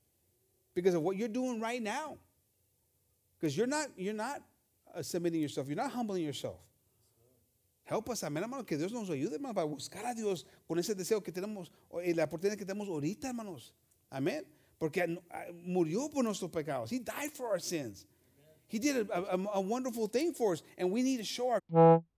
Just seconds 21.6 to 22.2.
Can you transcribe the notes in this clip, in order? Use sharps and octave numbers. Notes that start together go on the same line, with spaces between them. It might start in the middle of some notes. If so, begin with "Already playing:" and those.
E3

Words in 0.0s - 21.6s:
Because of what you're doing right now. Because you're not, you're not submitting yourself, you're not humbling yourself. Help us, amén, hermanos, que Dios nos ayude, hermanos, para buscar a Dios con ese deseo que tenemos, y la oportunidad que tenemos ahorita, hermanos. Amén. Porque murió por nuestros pecados. He died for our sins. He did a, a, a, wonderful thing for us, and we need to show our